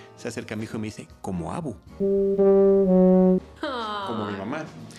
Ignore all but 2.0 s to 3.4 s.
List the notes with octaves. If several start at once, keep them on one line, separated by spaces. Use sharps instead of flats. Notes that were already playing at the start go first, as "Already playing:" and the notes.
Already playing: G3
G3
F#3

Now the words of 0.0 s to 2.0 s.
se acerca a mi hijo y me dice, como Abu,